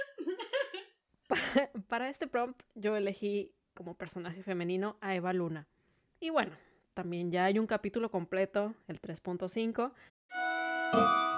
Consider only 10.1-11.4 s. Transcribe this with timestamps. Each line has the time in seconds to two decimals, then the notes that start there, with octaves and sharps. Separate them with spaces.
10.31 E4 F#5
10.93 C3 G3 A#3 D6 D#6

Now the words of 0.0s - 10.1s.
para este prompt yo elegí como personaje femenino a Eva Luna. Y bueno, también ya hay un capítulo completo, el 3.5,